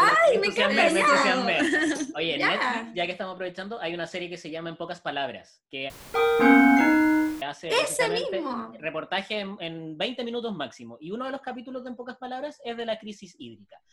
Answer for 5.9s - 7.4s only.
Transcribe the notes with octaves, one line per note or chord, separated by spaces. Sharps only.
A#4 G5 D#6
A#3 B3 C#4 B4 G6 C#7
D#4 B4 C7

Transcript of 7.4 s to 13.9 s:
hace ¡Ese mismo! reportaje en, en 20 minutos máximo. Y uno de los capítulos de En pocas palabras es de la crisis hídrica.